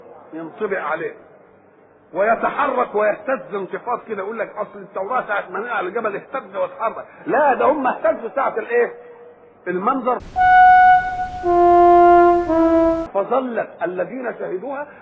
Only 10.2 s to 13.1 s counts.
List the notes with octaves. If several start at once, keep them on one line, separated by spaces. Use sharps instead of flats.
F#5
F4
E4